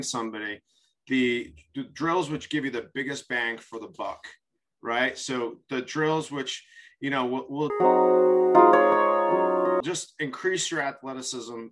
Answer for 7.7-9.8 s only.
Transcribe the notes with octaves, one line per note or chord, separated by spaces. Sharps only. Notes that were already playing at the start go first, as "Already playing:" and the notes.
Already playing: G#4 A#4
F#3 C4 D#4 F#4
G#3 D#4 F4
C#5
C#5
F#3 C#4 F4
D#5